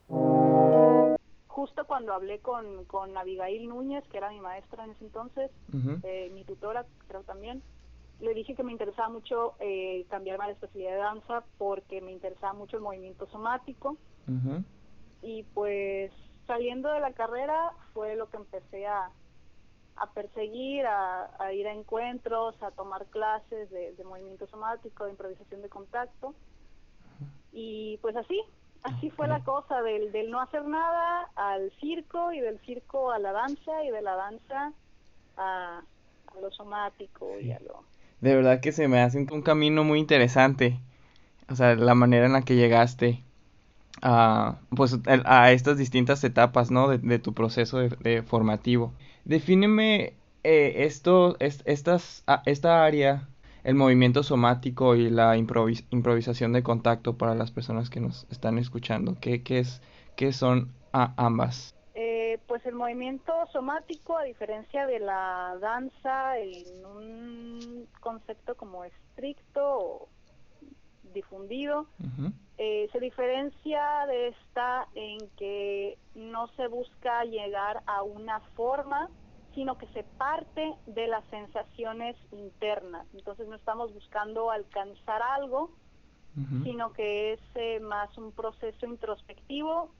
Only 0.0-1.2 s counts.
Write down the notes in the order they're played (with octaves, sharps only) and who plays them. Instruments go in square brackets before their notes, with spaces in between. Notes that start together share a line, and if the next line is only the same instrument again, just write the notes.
[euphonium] C3 [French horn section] D#3
[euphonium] B3 [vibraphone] D#4 D#5